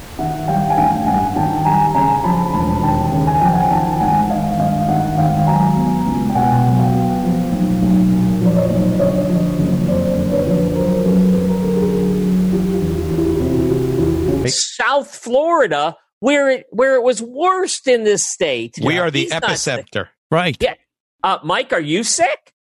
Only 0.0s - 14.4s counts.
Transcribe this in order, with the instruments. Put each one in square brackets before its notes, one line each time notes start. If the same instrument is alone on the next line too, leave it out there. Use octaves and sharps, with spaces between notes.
[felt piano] D#3 E5 F#5
G3 F5 G5
G#5
A1 F5 G5
G2 F#5 G#5
D#3 G5 A5
G3 G#5 A#5
C#3 G#5 A#5
F3 A5 B5
E1 A5 B5
D#2 G5 A5
C#3
G#5
F3 G5
F#5 G#5
D#3 G5 A5
G#1 F#5 G#5
G#1 D#5 F5
G2 D#5 F5
D#3 E5 F#5
G#1 F5 G5
F#3 G#5 A#5
B3
C#2
G5
B2 F#5 G#5
F#3
F5 G5
B3
F3
B1
B1
A#2
F3 D5
C#5 D#5
B1
D3 C#5 D#5
F3
F#1
F2 C5 D5
D3
B4 C#5
F3
F#3 A#4 C5
F#2 A4 B4
F#2 B4
A#4
D3 A4
G#4 A#4
F#3
F#2
E3 F4 G4
F4 G4
E2
F4
E2 G4
E4 F#4
G4
C3 E4 F#4
E3 F4 G4
E2 E4 F#4
C#3 F4 G4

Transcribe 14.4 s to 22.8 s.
in South Florida, where it where it was worst in this state. We are the He's epicenter. Right. Yeah. Uh, Mike, are you sick?